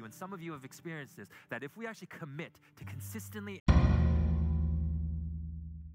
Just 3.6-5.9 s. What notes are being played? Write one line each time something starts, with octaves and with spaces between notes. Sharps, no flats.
A1 D#2 B2 F3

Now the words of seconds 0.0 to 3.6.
and some of you have experienced this, that if we actually commit to consistently